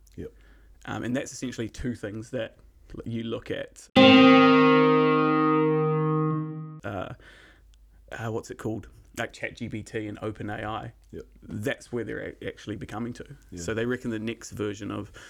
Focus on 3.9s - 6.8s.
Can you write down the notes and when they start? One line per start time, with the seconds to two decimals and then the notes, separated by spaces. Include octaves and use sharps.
3.96 D#3 C4